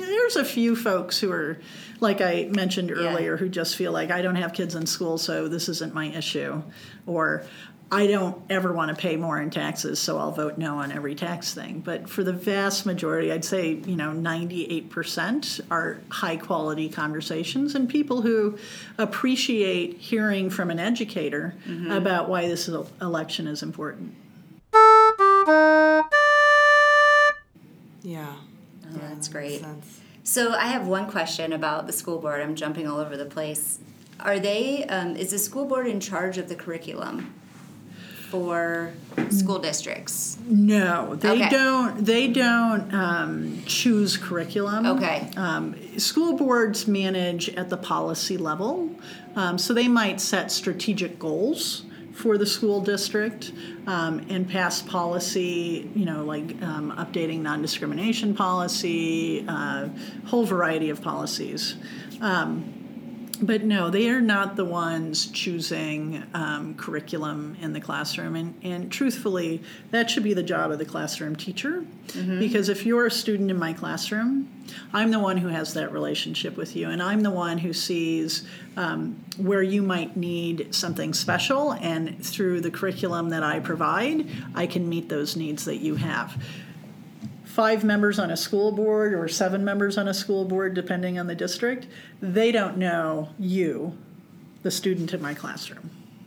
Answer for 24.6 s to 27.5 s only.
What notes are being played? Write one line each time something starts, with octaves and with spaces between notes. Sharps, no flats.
A4
G4
D#4
D5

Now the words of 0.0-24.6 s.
There's a few folks who are, like I mentioned earlier, who just feel like I don't have kids in school, so this isn't my issue, or I don't ever want to pay more in taxes, so I'll vote no on every tax thing. But for the vast majority, I'd say, you know, 98% are high quality conversations and people who appreciate hearing from an educator about why this election is important.